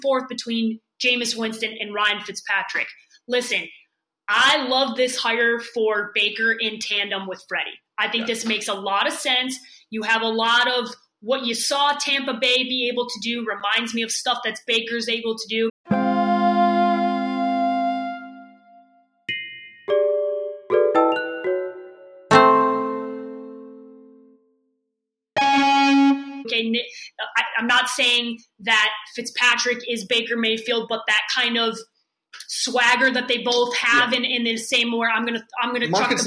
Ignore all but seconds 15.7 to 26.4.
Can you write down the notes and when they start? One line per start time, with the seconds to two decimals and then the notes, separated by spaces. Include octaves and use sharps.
15.91 G#3 C4 F4 C5 F5 G5
19.29 A#6 C7 D#7 F#7
19.88 G4 G#4 D5
20.70 F#4 G#4 A4 B4 D5
20.95 E4 B4 D#5 G5 A5 E6
21.12 F#6 F7
21.44 F#4 C#5
22.31 A3 C4 C5
25.38 C#4 G#5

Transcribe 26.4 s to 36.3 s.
Okay, I, I'm not saying that Fitzpatrick is Baker Mayfield, but that kind of swagger that they both have in, in the same where I'm gonna I'm gonna Monken's